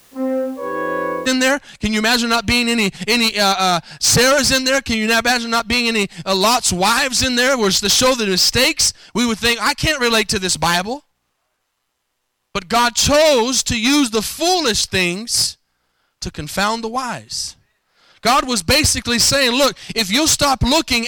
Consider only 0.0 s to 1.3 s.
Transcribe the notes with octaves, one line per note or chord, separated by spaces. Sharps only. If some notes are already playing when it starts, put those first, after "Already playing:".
C4
F2 C4 D#4 G4 B4 C#5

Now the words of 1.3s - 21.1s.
in there? Can you imagine not being any, any uh, uh, Sarahs in there? Can you imagine not being any uh, Lot's wives in there? Was to show the mistakes? We would think, I can't relate to this Bible. But God chose to use the foolish things to confound the wise. God was basically saying, look, if you'll stop looking